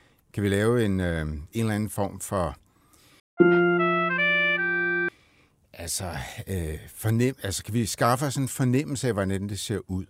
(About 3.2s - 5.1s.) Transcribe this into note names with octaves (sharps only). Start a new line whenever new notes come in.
F3 F5
E5
C5
D5
G4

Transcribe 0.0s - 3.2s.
kan vi lave en, øh, en eller anden form for